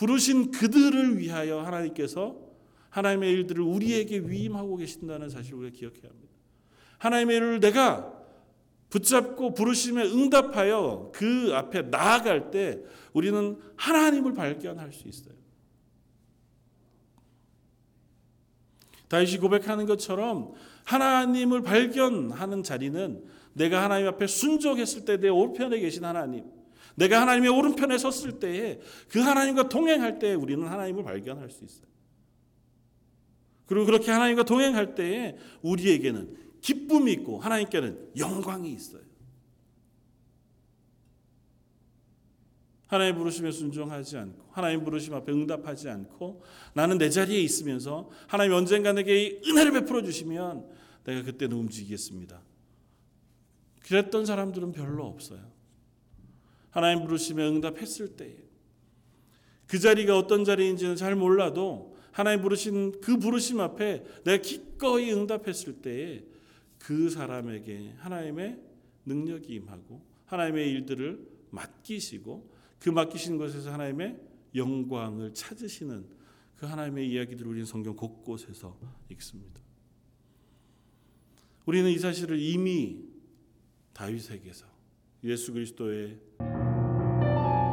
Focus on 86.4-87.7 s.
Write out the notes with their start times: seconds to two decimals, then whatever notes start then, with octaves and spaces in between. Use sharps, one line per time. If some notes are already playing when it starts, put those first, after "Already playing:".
Already playing: D#2 A#2
86.54 B1
86.76 F3
86.99 B1
87.21 F2 D5
87.36 A5
87.43 F#3 G#5